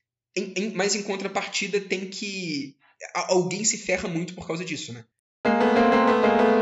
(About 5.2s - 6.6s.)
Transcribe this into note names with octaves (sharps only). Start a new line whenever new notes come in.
G#3 A#3
A3 B3
A#3 C4
A#3 C4
A3 B3
G#3 A#3
A3 B3